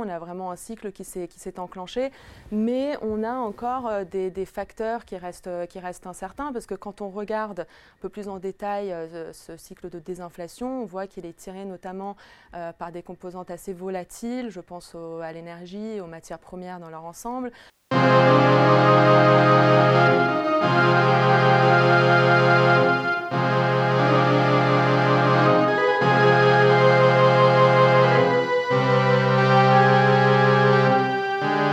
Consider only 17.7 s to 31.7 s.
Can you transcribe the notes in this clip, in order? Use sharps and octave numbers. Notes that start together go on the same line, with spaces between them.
C3 F3 G#3 C4
D4
D#4
F4
F4
D#4
D#4
C3 F3 G#3 F4
G4
G4
F4
C3 F3 G#3
D4
D#4
D4
D#4
G#4
B4
G#4
C3 F3 G#3 G#4
C5
C5
B4
C3 G3
G4
G#4
G4
D3 G#3